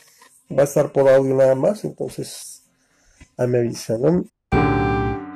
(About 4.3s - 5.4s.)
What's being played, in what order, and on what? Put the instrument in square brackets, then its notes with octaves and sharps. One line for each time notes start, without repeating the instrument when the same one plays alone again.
[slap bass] B1 A2 F#3 [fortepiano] F#2 D3 [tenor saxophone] G4